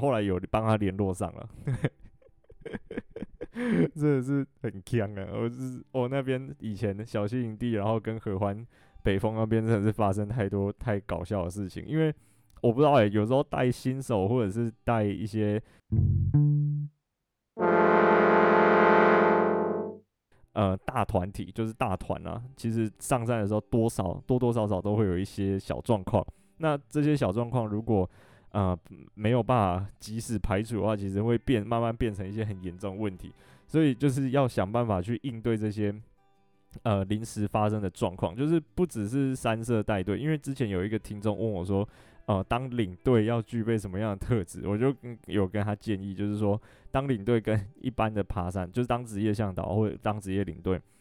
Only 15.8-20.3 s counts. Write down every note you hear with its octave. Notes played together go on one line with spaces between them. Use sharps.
F#1 A2
D3
G2 F3 G#3 A3